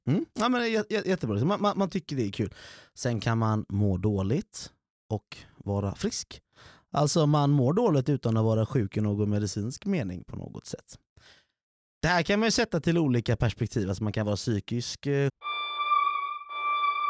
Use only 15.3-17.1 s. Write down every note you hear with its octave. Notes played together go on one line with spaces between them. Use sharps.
D6
D6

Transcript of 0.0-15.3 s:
Mm. Ja, men det är jättebra, man, man, man tycker det är kul. Sen kan man må dåligt och vara frisk. Alltså man mår dåligt utan att vara sjuk i någon medicinsk mening på något sätt. Det här kan man ju sätta till olika perspektiv, alltså man kan vara psykisk eh,